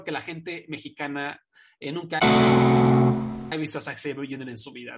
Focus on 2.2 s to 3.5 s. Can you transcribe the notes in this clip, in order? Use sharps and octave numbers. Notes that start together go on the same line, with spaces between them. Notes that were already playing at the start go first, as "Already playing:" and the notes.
C3 A3 F#4 E5 F#5